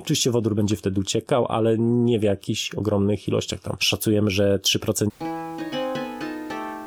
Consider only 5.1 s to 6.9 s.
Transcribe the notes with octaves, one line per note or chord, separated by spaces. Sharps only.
E3 E4
D#4 C#5
C4 F#5 G#5
B3 A4 G#5 B5
D#4 F4 A4 A5
A3 G4 A4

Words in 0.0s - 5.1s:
Oczywiście wodór będzie wtedy uciekał, ale nie w jakichś ogromnych ilościach, tam szacujemy, że 3%